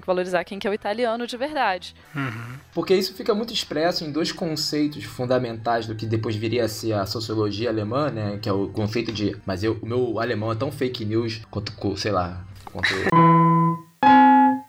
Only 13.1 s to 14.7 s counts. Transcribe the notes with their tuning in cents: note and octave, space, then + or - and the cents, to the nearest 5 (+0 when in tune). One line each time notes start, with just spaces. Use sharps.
E3 +0 B5 +35
C4 -10 G#5 +30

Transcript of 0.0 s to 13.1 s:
que valorizar quem que é o italiano de verdade. Uhum. Porque isso fica muito expresso em dois conceitos fundamentais do que depois viria a ser a sociologia alemã, né? Que é o conceito de. Mas eu, o meu alemão é tão fake news quanto, sei lá, quanto